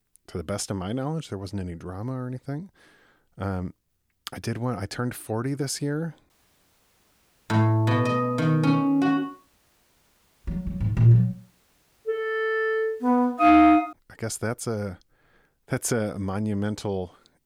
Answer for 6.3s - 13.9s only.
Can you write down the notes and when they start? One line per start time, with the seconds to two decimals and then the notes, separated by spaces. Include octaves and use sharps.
7.50 A2
7.87 B2
8.05 D#5
8.38 D#3
8.63 C#4
9.02 F#4
10.47 F#3
10.67 F#3
10.80 G#2
10.97 A#2
11.11 F#3
12.07 A4
13.01 B3
13.39 D#4 F5 D#6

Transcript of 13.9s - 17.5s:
I guess that's a, that's a monumental